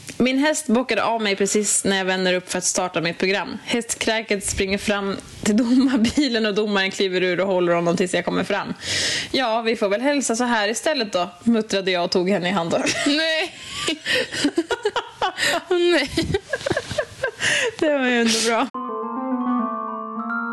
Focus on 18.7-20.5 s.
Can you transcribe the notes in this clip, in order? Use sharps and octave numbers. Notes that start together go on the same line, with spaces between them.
B3 C6
D6
A3
A#3 A5
C4
B3
C#6
B3 D6
A3 C#6
B5
A#3 E6
F6